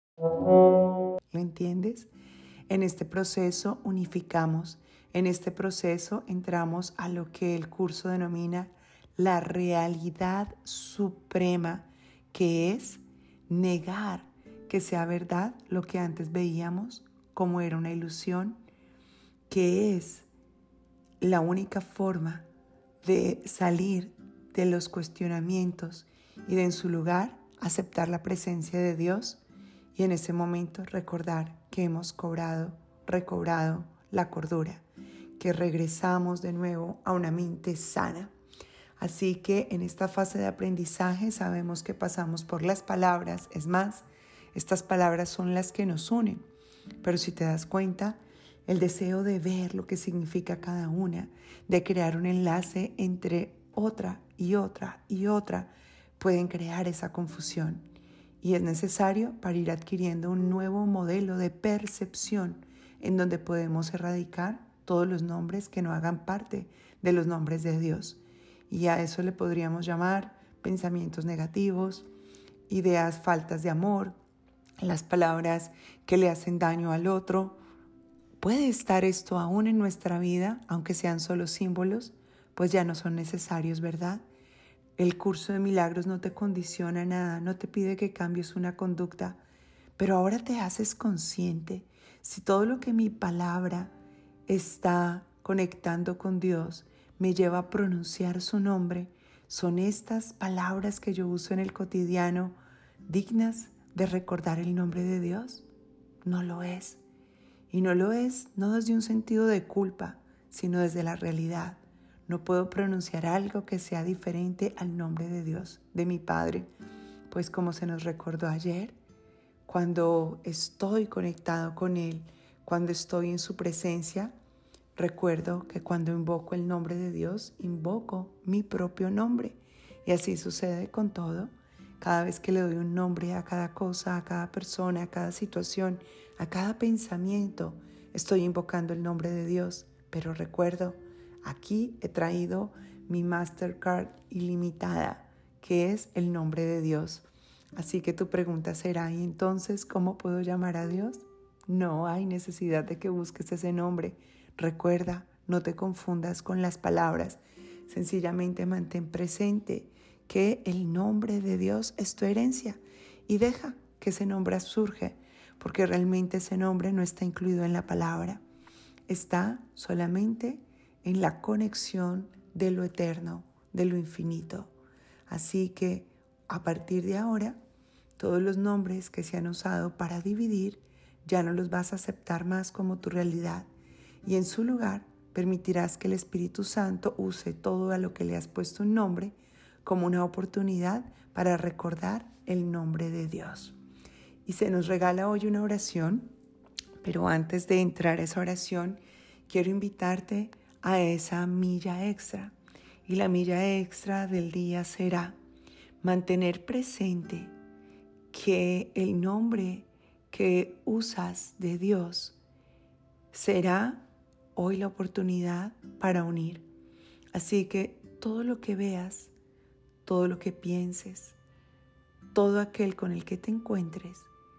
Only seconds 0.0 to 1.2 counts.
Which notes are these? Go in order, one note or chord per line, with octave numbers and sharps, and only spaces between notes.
E3
F2
F#2
F#3